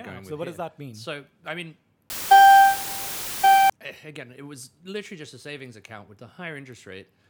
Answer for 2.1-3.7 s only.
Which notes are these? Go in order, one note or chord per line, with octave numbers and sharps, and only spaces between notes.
G5
G5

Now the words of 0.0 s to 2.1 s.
going So with So what here. does that mean? So, I mean,